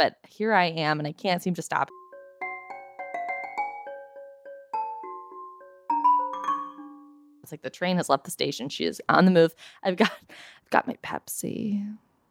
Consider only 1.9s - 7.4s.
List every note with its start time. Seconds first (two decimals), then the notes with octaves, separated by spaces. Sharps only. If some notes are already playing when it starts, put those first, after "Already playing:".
Already playing: F#4
2.13 C#5
2.41 F#4 F#5
2.70 C#5 G5
2.99 C#5 F#5
3.14 F5
3.29 C#5 F#5
3.44 G5
3.58 A#4 G#5
3.87 C#5
4.16 C#5
4.45 C#5
4.74 A#4 A5
5.03 F#4
5.32 F#4
5.61 C#5
5.90 D4 A#5
6.04 B5
6.19 C5
6.33 D6
6.44 D6
6.48 D4 C#6
6.78 D4